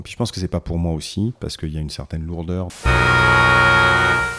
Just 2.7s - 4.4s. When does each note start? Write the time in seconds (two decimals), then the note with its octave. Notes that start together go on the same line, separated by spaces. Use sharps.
2.85 B1 F2 F#4 A#4 C#5 D#6